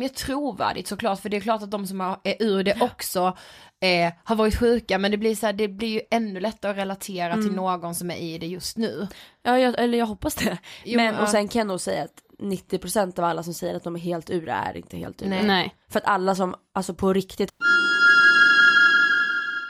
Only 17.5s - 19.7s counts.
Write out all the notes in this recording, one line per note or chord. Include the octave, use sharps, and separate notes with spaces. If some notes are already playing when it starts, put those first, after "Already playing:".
F6 G#6